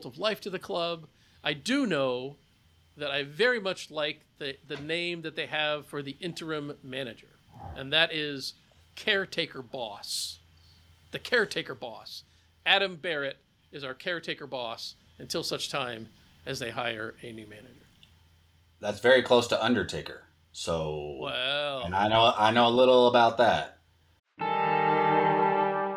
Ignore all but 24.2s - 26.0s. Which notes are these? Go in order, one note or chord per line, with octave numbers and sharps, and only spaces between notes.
D#3 G3 A4 G#5